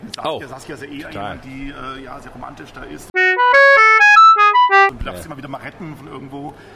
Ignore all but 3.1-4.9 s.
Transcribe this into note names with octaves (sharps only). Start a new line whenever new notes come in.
F#4
B4
C#5
A4
G#5
E6
G#4
B5
G4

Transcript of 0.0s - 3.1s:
Mit Saskia, oh, Saskia ist ja eh jemand, die äh, ja, sehr romantisch da ist